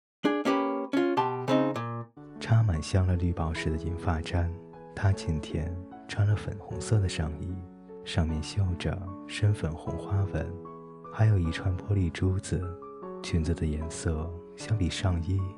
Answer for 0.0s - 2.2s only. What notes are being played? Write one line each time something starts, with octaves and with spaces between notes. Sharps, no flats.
D4 G#4
A#3 C#4 G4 B4
C#4 F4
B2 G4 G5 A5 C6
C#3 C4 D#4
A#2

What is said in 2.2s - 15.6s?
插满镶了绿宝石的银发簪。他今天穿了粉红色的上衣，上面绣着深粉红花纹，还有一串玻璃珠子。裙子的颜色相比上衣